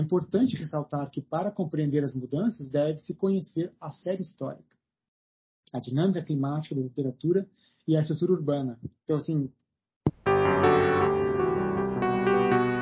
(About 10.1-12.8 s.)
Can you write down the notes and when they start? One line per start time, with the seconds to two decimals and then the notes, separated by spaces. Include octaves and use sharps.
10.26 G1 G4
10.45 F#2
10.63 D3 F#4 A4
10.82 G1
11.01 D2 G4
11.20 C3
11.38 E3 F#4
11.57 G3
11.76 C2 G4
11.96 B2
12.02 F#4
12.13 G3
12.27 G4
12.33 B3
12.51 B2 F#4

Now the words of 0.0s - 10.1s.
importante ressaltar que para compreender as mudanças deve-se conhecer a série histórica, a dinâmica climática da temperatura e a estrutura urbana. Então, assim, o